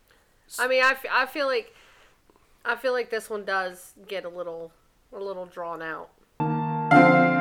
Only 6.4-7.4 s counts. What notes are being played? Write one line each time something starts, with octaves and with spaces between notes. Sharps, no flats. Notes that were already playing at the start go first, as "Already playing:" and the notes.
Already playing: D#3 A#3 A5
D3 F3 C4 F5